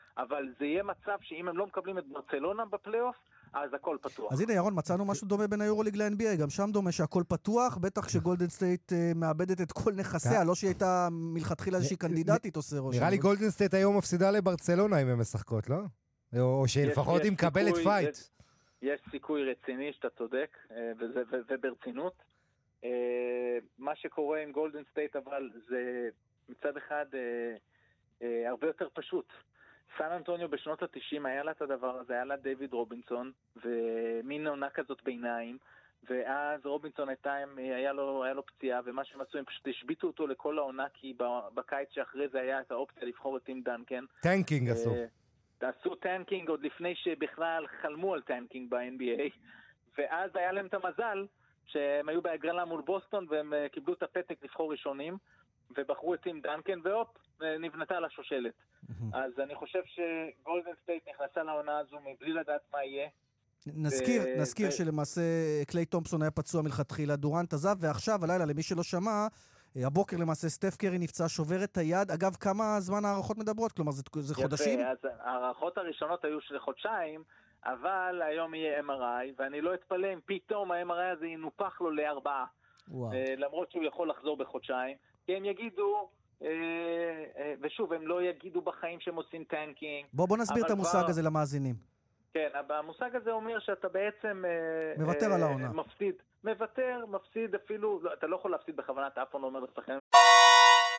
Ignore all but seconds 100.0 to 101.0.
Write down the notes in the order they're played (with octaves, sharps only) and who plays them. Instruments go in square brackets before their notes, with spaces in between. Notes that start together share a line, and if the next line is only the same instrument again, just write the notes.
[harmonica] B4 A#5 B5 [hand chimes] F5 C#6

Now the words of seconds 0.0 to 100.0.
אבל זה יהיה מצב שאם הם לא מקבלים את ברצלונה בפלייאוף, אז הכל פתוח. אז הנה, ירון, מצאנו משהו דומה בין היורוליג ל-NBA, גם שם דומה שהכל פתוח, בטח שגולדן סטייט מאבדת את כל נכסיה, לא שהיא הייתה מלכתחילה איזושהי קנדידטית עושה ראש. נראה לי גולדן סטייט היום מפסידה לברצלונה אם הן משחקות, לא? או שלפחות היא מקבלת פייט. יש סיכוי רציני שאתה צודק, וברצינות. מה שקורה עם גולדן סטייט אבל זה מצד אחד הרבה יותר פשוט. סן אנטוניו בשנות התשעים היה לה את הדבר הזה, היה לה דיוויד רובינסון, ומין עונה כזאת ביניים, ואז רובינסון הייתה, היה לו, היה לו פציעה, ומה שהם עשו, הם פשוט השביתו אותו לכל העונה, כי בקיץ שאחרי זה היה את האופציה לבחור את טים דנקן. tanking עשו. עשו tanking עוד לפני שבכלל חלמו על tanking ב-NBA, ואז היה להם את המזל שהם היו בהגרלה מול בוסטון, והם קיבלו את הפתק לבחור ראשונים. ובחרו את טים דנקן, והופ, נבנתה לה שושלת. אז אני חושב שגולדן סטייט נכנסה לעונה הזו מבלי לדעת מה יהיה. נזכיר, ו... נזכיר ו... שלמעשה קליי תומפסון היה פצוע מלכתחילה, דורנט עזב, ועכשיו, הלילה, למי שלא שמע, הבוקר למעשה סטף קרי נפצע, שובר את היד. אגב, כמה זמן ההערכות מדברות? כלומר, זה, זה יפה, חודשים? אז ההערכות הראשונות היו של חודשיים, אבל היום יהיה MRI, ואני לא אתפלא אם פתאום ה-MRI הזה ינופח לו לארבעה. וואו. למרות שהוא יכול לחזור בחודשיים. כי הם יגידו, אה, אה, ושוב, הם לא יגידו בחיים שהם עושים tanking. בוא, בוא נסביר את המושג כבר... הזה למאזינים. כן, המושג הזה אומר שאתה בעצם... מוותר אה, על העונה. מפסיד. מוותר, מפסיד אפילו, לא, אתה לא יכול להפסיד בכוונה, אתה אף פעם לא אומר לשחקנים